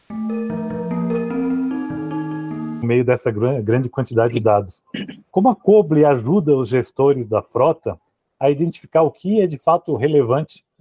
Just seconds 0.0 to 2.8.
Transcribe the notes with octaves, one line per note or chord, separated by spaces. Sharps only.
A3
A#4
F3
F3
A#3
A#4
C4
C4
D#4
D#3
D#4
D#4
A#3